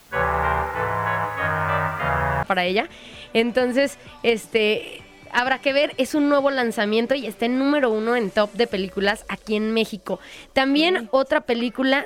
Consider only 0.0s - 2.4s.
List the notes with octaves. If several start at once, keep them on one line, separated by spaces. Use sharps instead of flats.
D2 C3 E3 B4 C#5
A#4 C5
G#2 E3 A4 B4
B4 C#5
F#2 D#3 C#5 D#5
D5 E5
D#2 C#3 E3 D#5 F5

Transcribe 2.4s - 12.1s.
para ella. Entonces, este... Habrá que ver, es un nuevo lanzamiento y está en número uno en top de películas aquí en México. También otra película